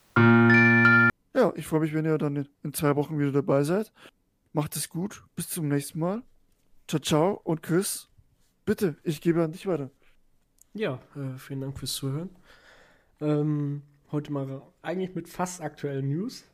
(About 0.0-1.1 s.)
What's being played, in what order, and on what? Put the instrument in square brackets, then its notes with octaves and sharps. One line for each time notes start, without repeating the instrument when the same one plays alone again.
[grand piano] A#2 [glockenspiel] F6
[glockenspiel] A6 D7
F6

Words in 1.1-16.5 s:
ja, ich freue mich, wenn ihr dann in zwei Wochen wieder dabei seid. Macht es gut. Bis zum nächsten Mal. Ciao, ciao. Und Chris, bitte, ich gebe an dich weiter. Ja, äh, vielen Dank fürs Zuhören. Ähm, heute mal eigentlich mit fast aktuellen News.